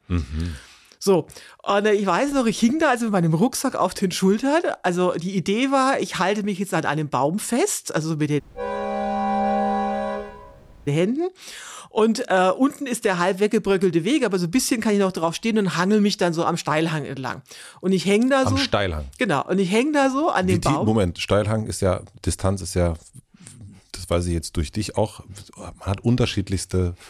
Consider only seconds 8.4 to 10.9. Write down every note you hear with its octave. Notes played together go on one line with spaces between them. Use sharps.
G#3 B4 C#5 G5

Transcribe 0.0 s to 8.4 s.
Mhm. So, und äh, ich weiß noch, ich hing da also mit meinem Rucksack auf den Schultern. Also die Idee war, ich halte mich jetzt an einem Baum fest, also mit den